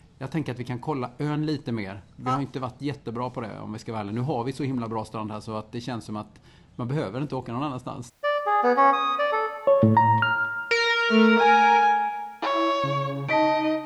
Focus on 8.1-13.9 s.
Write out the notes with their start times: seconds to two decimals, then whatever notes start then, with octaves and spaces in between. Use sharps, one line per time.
8.24 D5
8.46 G#4
8.64 B3
8.77 C#4
8.93 D#6
9.19 D5
9.32 A4
9.67 C#5
9.83 A2
9.97 A#5
10.22 F6
10.71 A#4
11.10 A3
11.38 G#5
12.42 E4 C#5
12.84 C#3
13.29 D#4 D#5 A5 B6 D7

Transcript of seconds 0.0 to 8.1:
jag tänker att vi kan kolla ön lite mer. Vi ja. har inte varit jättebra på det om vi ska vara ärliga. Nu har vi så himla bra strand här så att det känns som att man behöver inte åka någon annanstans.